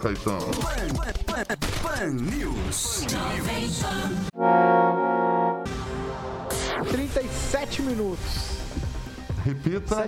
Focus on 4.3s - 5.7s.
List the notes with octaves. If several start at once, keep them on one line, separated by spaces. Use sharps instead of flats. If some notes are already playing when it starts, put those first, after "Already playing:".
F3 A#3 C#4 F#4 A#4
F3 A#3 C#4 F#4 A#4